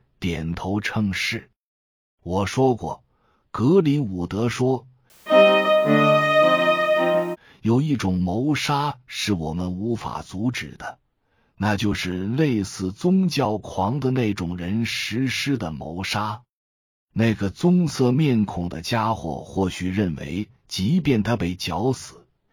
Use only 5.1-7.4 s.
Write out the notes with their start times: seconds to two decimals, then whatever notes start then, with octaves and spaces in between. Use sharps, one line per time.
5.29 G3 C4 D#4 D#5
5.85 D3 A3 D4 D#5
6.41 F3 C4 D#4
6.97 F3 C4 D#4